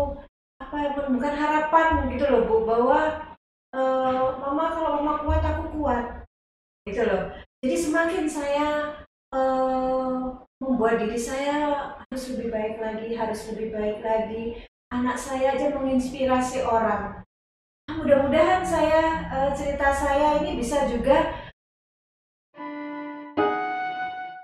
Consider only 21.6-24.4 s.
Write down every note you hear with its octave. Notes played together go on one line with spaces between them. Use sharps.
D4 B5
D#4 G#4 F#5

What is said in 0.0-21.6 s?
apa ya menemukan harapan gitu loh bu bahwa uh, mama kalau mama kuat aku kuat gitu loh. Jadi semakin saya uh, membuat diri saya harus lebih baik lagi, harus lebih baik lagi. Anak saya aja menginspirasi orang. Ah, Mudah-mudahan saya eh, cerita saya ini bisa juga